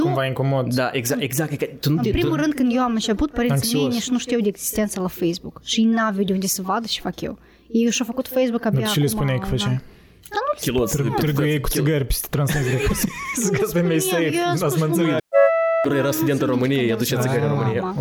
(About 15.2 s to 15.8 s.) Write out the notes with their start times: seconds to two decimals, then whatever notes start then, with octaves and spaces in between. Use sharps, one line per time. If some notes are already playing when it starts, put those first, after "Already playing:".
15.33 C#5 E5